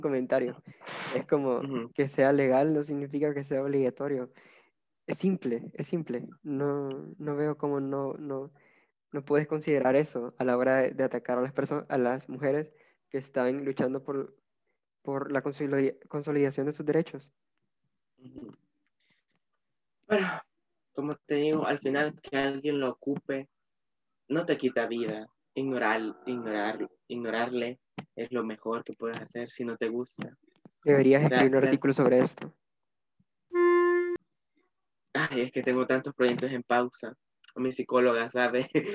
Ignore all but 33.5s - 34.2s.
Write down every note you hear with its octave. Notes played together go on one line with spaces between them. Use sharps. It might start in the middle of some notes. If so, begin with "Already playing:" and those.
F4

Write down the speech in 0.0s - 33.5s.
comentario. Es como que sea legal no significa que sea obligatorio. Es simple, es simple. No, no veo cómo no, no, no puedes considerar eso a la hora de, de atacar a las personas, a las mujeres que están luchando por, por la consolida- consolidación de sus derechos. Pero, como te digo, al final que alguien lo ocupe no te quita vida. Ignorar, ignorar, ignorarle es lo mejor que puedes hacer si no te gusta. Deberías O sea, escribir un las- artículo sobre esto.